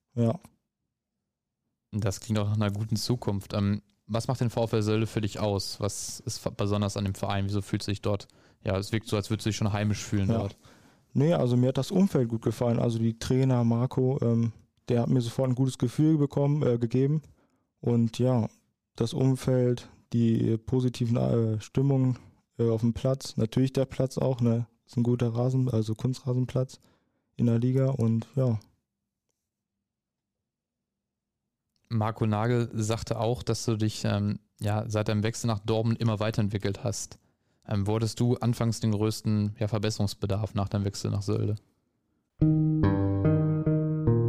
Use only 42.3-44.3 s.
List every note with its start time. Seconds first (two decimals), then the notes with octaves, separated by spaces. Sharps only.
42.42 D#3
42.83 G2
43.25 D#3
43.66 D#3
44.07 A#2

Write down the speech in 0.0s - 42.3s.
Ja. Das klingt auch nach einer guten Zukunft. Ähm, was macht den VfL Sölde für dich aus? Was ist besonders an dem Verein? Wieso fühlst du dich dort? Ja, es wirkt so, als würdest du dich schon heimisch fühlen ja. dort. Nee, also mir hat das Umfeld gut gefallen. Also die Trainer, Marco, ähm, der hat mir sofort ein gutes Gefühl bekommen, äh, gegeben. Und ja, das Umfeld, die positiven äh, Stimmungen äh, auf dem Platz, natürlich der Platz auch, ne? Ist ein guter Rasen, also Kunstrasenplatz in der Liga und ja. Marco Nagel sagte auch, dass du dich ähm, ja, seit deinem Wechsel nach Dortmund immer weiterentwickelt hast. Ähm, hattest du anfangs den größten ja, Verbesserungsbedarf nach deinem Wechsel nach Sölde?